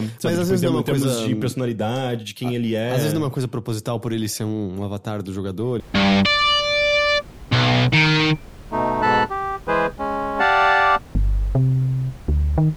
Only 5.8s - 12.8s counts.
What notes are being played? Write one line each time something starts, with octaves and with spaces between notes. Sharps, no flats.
G2
D5
B1
D#3
B2 A3 D#4
G#2 B2 A4 A5 B5 F#6
G4
E3 G#3 G#4 B4 C5
G#3 C#4
G4 D5 F5 F#5 A5
G1
C3
D2
D#3